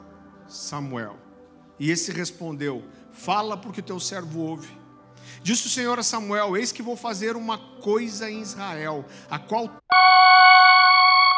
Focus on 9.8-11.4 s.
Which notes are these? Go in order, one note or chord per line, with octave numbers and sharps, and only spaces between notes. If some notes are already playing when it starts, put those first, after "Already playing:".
F#5 C#6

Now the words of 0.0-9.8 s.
Samuel. E esse respondeu: Fala porque teu servo ouve. Disse o Senhor a Samuel: Eis que vou fazer uma coisa em Israel, a qual